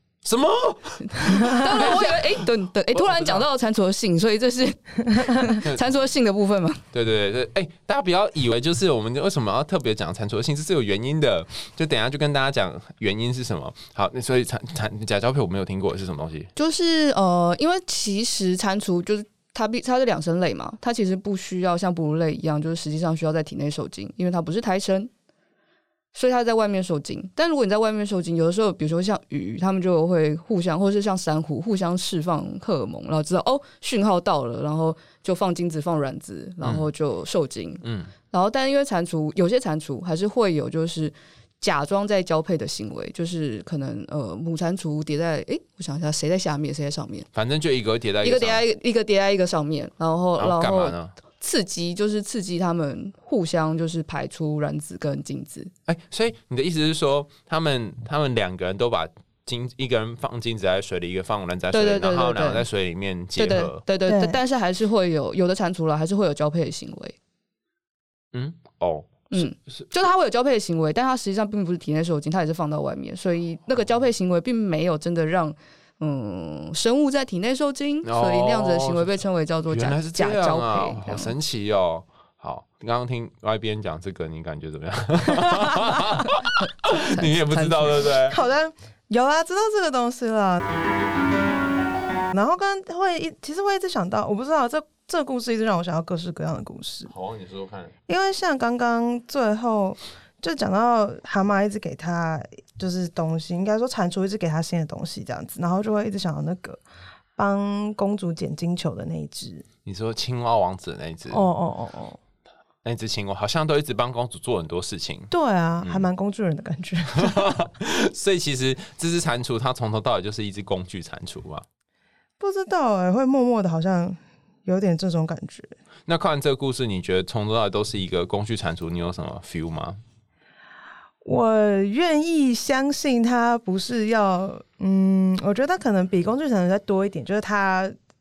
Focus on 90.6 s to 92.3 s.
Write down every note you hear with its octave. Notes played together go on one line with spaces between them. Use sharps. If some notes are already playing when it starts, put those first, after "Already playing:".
Already playing: G2
E3
G2
G2
F#2
G3
C#4
F#2
F#4
F#4
F#3